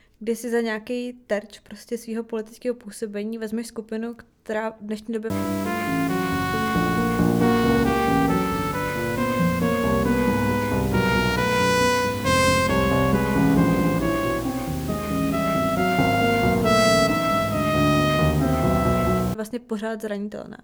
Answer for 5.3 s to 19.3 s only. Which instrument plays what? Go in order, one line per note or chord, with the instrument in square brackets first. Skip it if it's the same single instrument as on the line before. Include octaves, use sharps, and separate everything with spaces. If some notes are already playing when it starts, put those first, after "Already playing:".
Already playing: [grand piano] G2 [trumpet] E4
[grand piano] G2
[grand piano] A3 [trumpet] F4
[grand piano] A1
[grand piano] F#3 [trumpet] F#4
[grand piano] F#1
A3
A#1
A#3
A#1
[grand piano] A#3 [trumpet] F#4
[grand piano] C#2
[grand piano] A#3 [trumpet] G4
[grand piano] A1
[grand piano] F#3 [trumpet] A4
[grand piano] G1
[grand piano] D4 [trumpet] B4
[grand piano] A#2
[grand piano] B3 [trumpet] C5
[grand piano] F2
[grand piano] A#3 [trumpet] C#5
[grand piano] C2
[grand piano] B3 [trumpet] B4
[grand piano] G#2
G#3
C2
[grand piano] B1 [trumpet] A#4
[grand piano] B1
[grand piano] A3 [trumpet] B4
[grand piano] F#2
B3
G#2
[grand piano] F1 [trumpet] C5
[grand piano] F1
[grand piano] C2 [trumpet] C#5
[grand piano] C2
[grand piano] G#3 [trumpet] B4
[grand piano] A1
[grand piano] A#1 [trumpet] C5
[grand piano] A#1
[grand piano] E4 [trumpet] C#5
[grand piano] B2
C4
D#2
[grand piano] G#3 [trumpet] D#5
[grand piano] A1
[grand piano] G3 [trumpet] E5
[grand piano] G#1
[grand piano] F#3 [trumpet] F5
[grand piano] G#1
A#3
B1
[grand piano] A3 [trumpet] E5
[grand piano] A1
[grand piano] D#4 [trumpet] E5
[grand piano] G#2
[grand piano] D2 [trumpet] D#5
[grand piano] D2
B3
D#2
[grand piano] C4 [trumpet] E5
[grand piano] B1
B1
B1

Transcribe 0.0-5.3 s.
kdy si za nějaký terč prostě svého politického působení vezmeš skupinu, která v dnešní době